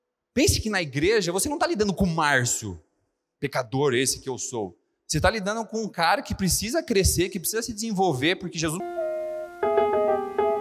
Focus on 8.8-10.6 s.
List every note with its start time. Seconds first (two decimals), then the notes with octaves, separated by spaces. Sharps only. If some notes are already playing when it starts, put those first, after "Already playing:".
Already playing: F4
8.97 E5
9.01 D#5
9.63 G#4 E5
9.77 G#4
9.92 G#4 D#5
10.08 G4
10.38 G#4
10.44 E5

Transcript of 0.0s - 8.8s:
pense que na igreja você não está lidando com o Márcio, pecador esse que eu sou. Você está lidando com um cara que precisa crescer, que precisa se desenvolver, porque Jesus